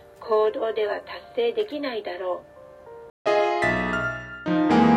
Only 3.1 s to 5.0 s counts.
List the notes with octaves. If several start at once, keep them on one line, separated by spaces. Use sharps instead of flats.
F4 G#4 D#5 E5
B1 E5 A6 B6
F6
F3 D#4
F2 E3 G#3 A#3 F#5 G#5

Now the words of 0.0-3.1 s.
行動では達成できないだろ